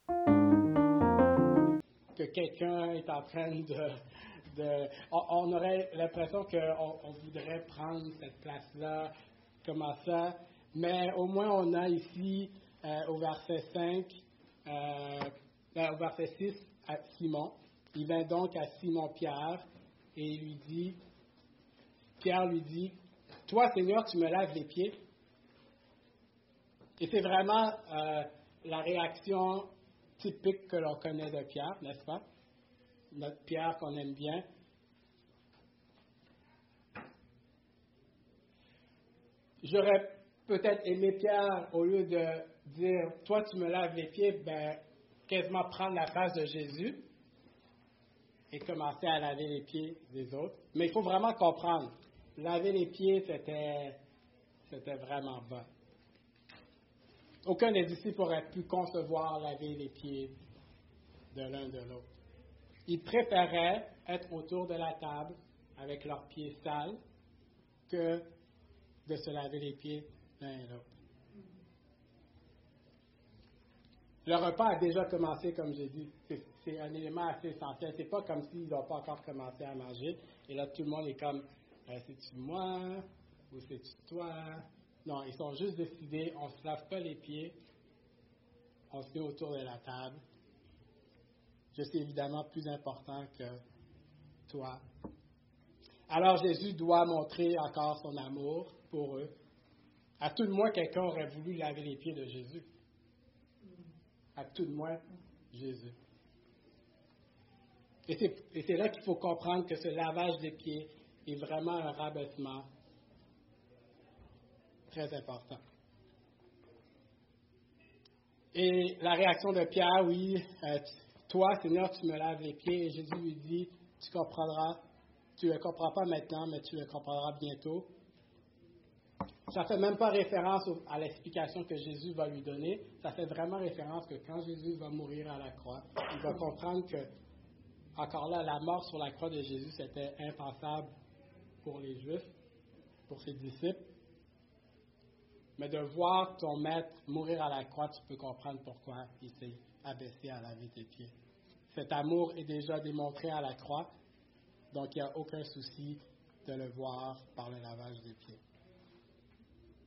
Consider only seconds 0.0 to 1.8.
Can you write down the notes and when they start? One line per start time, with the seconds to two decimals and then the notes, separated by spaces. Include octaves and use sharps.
0.09 F4
0.26 G#2 D4
0.51 D#4
0.64 D#3
0.76 D4
1.00 F2 A#3
1.19 C4
1.37 D3 F3 C4
1.56 D#4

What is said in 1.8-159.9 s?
que quelqu'un est en train de... on, aurait l'impression qu'on on voudrait prendre cette place-là, comment ça, mais au moins on a ici euh, au verset 5, euh, au verset 6, à Simon. Il vient donc à Simon-Pierre et lui dit, Pierre lui dit, Toi Seigneur, tu me laves les pieds. Et c'est vraiment euh, la réaction typique que l'on connaît de Pierre, n'est-ce pas? Notre Pierre qu'on aime bien. J'aurais peut-être aimé Pierre, au lieu de dire, toi tu me laves les pieds, ben, quasiment prendre la place de Jésus et commencer à laver les pieds des autres. Mais il faut vraiment comprendre, laver les pieds, c'était, c'était vraiment bon. Aucun des disciples aurait pu concevoir laver les pieds de l'un de l'autre. Ils préféraient être autour de la table avec leurs pieds sales que de se laver les pieds l'un et l'autre. Le repas a déjà commencé, comme j'ai dit. C'est un élément assez essentiel. C'est pas comme s'ils n'ont pas encore commencé à manger. Et là, tout le monde est comme, euh, c'est-tu moi? Ou c'est-tu toi? Non, ils sont juste décidés, on ne se lave pas les pieds, on se met autour de la table. Je suis évidemment plus important que toi. Alors Jésus doit montrer encore son amour pour eux. À tout le moins, quelqu'un aurait voulu laver les pieds de Jésus. À tout le moins, Jésus. Et c'est là qu'il faut comprendre que ce lavage des pieds est vraiment un rabaissement très important. Et la réaction de Pierre, oui, euh, toi, Seigneur, tu me laves les pieds. Et Jésus lui dit, tu comprendras, tu ne le comprends pas maintenant, mais tu le comprendras bientôt. Ça fait même pas référence à l'explication que Jésus va lui donner. Ça fait vraiment référence que quand Jésus va mourir à la croix, il va comprendre que, encore là, la mort sur la croix de Jésus, c'était impensable pour les Juifs, pour ses disciples. Mais de voir ton maître mourir à la croix, tu peux comprendre pourquoi il s'est abaissé à laver tes pieds. Cet amour est déjà démontré à la croix, donc il n'y a aucun souci de le voir par le lavage des pieds.